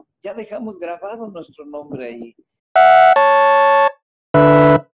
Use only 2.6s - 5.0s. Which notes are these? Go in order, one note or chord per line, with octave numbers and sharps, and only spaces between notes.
E5 F#5
C#5 A5
D3 B4 E5